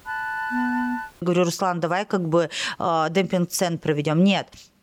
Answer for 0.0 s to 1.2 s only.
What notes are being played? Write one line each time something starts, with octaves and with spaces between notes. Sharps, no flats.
A5 B5 F#6
B3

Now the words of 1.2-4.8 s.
говорю, Руслан, давай как бы э, демпинг цен проведем. Нет.